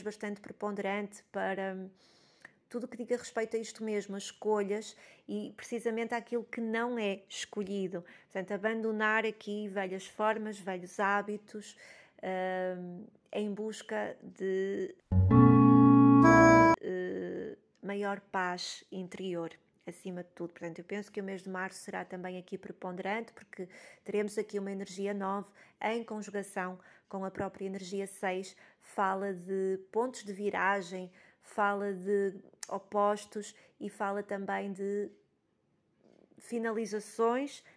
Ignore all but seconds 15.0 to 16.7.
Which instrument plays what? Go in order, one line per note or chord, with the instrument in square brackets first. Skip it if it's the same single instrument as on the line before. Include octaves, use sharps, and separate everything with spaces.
[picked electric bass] F#2
[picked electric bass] B2 A3 [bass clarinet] C#4
[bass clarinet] C2 [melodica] E4